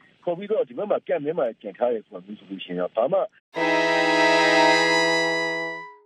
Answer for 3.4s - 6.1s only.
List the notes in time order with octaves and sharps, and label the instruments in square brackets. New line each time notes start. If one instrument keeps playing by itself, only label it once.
[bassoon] E3 [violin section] D#4 E5 G5 [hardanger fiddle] G#4 A#5 [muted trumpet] B5